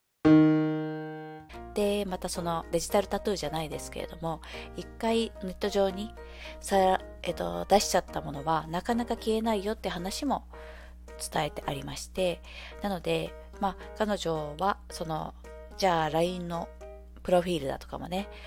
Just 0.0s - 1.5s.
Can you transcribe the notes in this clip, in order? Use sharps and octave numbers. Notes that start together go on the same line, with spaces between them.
D#3